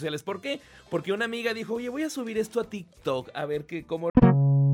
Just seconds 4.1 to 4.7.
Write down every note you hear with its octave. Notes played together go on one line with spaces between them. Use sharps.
B3
C#3 F#3 A#3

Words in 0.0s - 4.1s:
sociales. ¿Por qué? Porque una amiga dijo, oye, voy a subir esto a TikTok a ver que, cómo